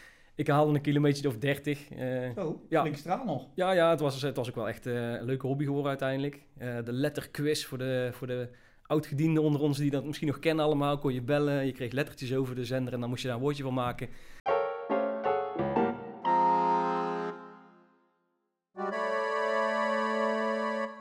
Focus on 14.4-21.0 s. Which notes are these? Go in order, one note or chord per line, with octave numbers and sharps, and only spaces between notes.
A4 A#4 C#5 F5 G5
A3 C#4 G4 C5 C#5 F5
G#4 A4 C#5 F#5
C#2 E3
A2 G3 A#3 A#4 F#5 A5
F3 G#3 C4 A#5
G3 G#3 F#4 G4 D5
A3 C#5 D5 B5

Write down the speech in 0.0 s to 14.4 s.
Ik haalde een kilometer of dertig. Zo, ja. flink straal nog. Ja, ja het, was, het was ook wel echt een leuke hobby geworden uiteindelijk. de letterquiz voor de... Voor de oudgedienden onder ons die dat misschien nog kennen allemaal, kon je bellen. Je kreeg lettertjes over de zender en dan moest je daar een woordje van maken.